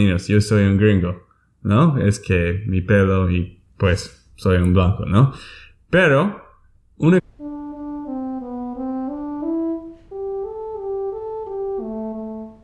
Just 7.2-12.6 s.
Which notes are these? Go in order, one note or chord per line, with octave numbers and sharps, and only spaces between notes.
D4
D4
C4
B3
C4
D4
E4
G4
A4
G4
A4
G4
A3
A3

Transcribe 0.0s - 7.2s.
Unidos, yo soy un gringo, ¿no? Es que mi pelo y pues soy un blanco, ¿no? Pero una